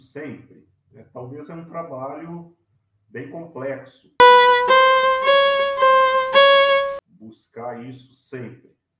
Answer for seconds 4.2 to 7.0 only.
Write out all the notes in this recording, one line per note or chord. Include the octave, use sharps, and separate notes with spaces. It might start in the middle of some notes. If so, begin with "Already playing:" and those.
Already playing: B4
C5
C#5
C5
C#5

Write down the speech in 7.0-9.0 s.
buscar isso sempre.